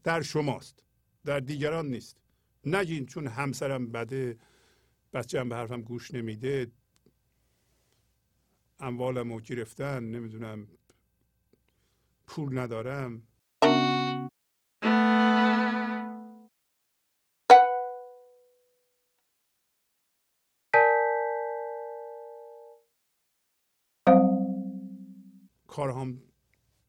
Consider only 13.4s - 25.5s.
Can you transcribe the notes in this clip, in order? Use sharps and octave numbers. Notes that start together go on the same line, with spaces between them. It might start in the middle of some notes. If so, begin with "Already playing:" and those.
C#3 B3 C#4 D4 F#4 A#4 E5
A3 B3
B4 F#5
A#4 D5 G#5 A5 G6 B6
F#3 G3 C4 C5 F5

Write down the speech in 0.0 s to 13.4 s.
در شماست در دیگران نیست. نگین چون همسرم بده بچه به حرفم گوش نمیده. اموالم رو گرفتن نمی‌دونم پول ندارم